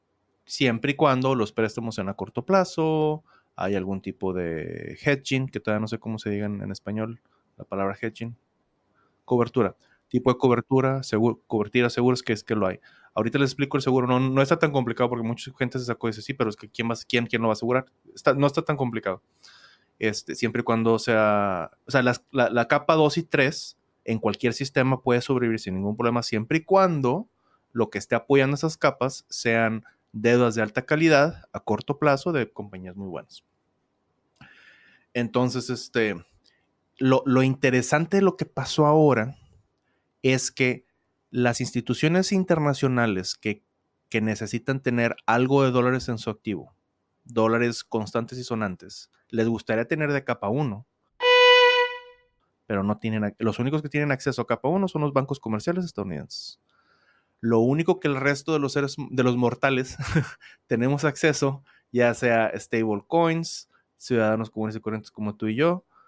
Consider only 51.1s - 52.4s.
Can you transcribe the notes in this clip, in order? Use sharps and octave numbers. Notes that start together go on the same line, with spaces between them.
B4